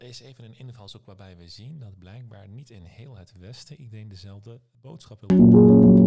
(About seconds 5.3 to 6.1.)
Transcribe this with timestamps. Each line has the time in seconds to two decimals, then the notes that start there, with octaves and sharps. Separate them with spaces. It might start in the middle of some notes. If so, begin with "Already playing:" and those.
Already playing: F#3 C#4
5.39 A#2
5.54 G#4
5.69 C#4
5.84 F#3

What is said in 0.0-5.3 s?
is even een invalshoek waarbij we zien dat blijkbaar niet in heel het Westen iedereen dezelfde boodschap wil